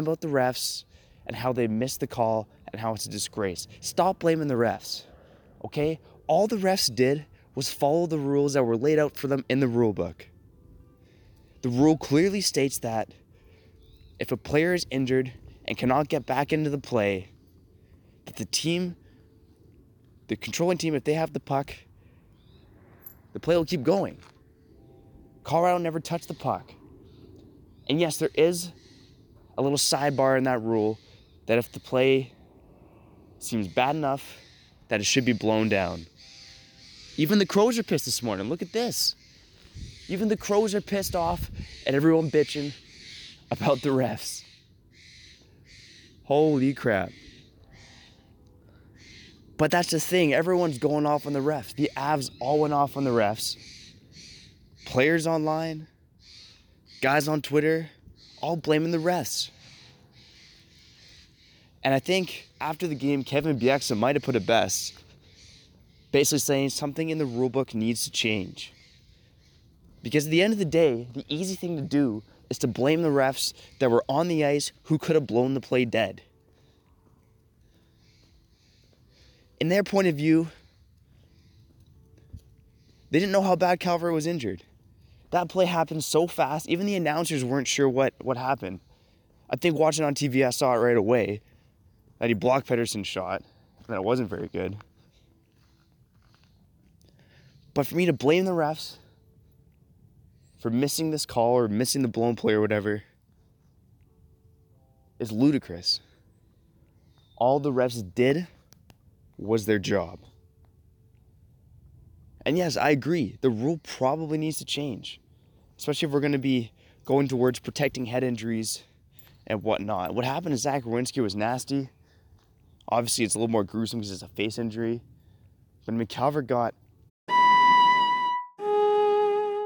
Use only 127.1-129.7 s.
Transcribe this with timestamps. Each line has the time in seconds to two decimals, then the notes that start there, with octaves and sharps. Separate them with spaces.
127.30 B5
128.62 G#4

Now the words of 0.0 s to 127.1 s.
about the refs and how they missed the call and how it's a disgrace. Stop blaming the refs, okay? All the refs did was follow the rules that were laid out for them in the rule book. The rule clearly states that if a player is injured and cannot get back into the play, that the team, the controlling team, if they have the puck, the play will keep going. Colorado never touched the puck. And yes, there is a little sidebar in that rule that if the play seems bad enough, that it should be blown down. Even the Crows are pissed this morning. Look at this. Even the Crows are pissed off at everyone bitching about the refs. Holy crap. But that's the thing. Everyone's going off on the refs. The Avs all went off on the refs. Players online, guys on Twitter, all blaming the refs. And I think after the game, Kevin Bieksa might have put it best, basically saying something in the rulebook needs to change. Because at the end of the day, the easy thing to do is to blame the refs that were on the ice who could have blown the play dead. In their point of view, they didn't know how bad Calvert was injured. That play happened so fast, even the announcers weren't sure what, what happened. I think watching on TV, I saw it right away that he blocked Pettersson's shot, and it wasn't very good. But for me to blame the refs for missing this call or missing the blown play or whatever is ludicrous. All the refs did was their job. And yes, I agree. The rule probably needs to change, especially if we're going to be going towards protecting head injuries and whatnot. What happened to Zach Werenski was nasty. Obviously, it's a little more gruesome because it's a face injury. But Matt Calvert got